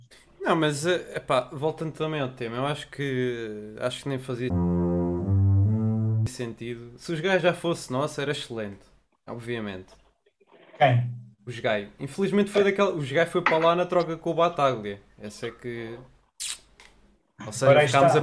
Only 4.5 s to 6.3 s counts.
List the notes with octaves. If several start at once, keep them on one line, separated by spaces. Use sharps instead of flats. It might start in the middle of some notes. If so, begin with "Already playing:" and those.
Already playing: F2
G2
A2